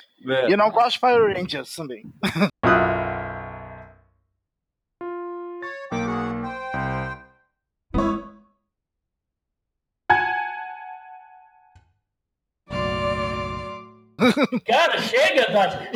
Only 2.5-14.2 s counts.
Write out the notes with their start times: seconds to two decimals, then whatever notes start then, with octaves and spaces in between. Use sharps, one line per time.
2.63 B1 F#2 E4 F4 D#6 F#6
5.01 F4
5.62 C#5 A6
5.91 B1 A#3 G5 D6
6.07 F#4 G#4 F#5
6.43 C5 G5
6.74 C2
7.94 G#3 B3 E4 F4 C#5
10.10 F#5 G#5 A5 G#6
12.71 F#1 B1 A2 F#3 D5 C6 D6 F6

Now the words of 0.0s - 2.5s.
É. E não gosto de Fire Rangers também.